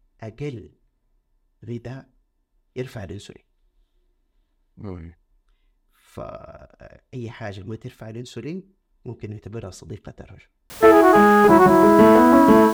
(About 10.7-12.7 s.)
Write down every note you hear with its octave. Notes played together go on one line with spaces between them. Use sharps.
E4 A4
G#4
F#4
G#3 G#4
G#3
F#3 E4
F#4
F#3 E4
G#3
A3
B3
C#4
A3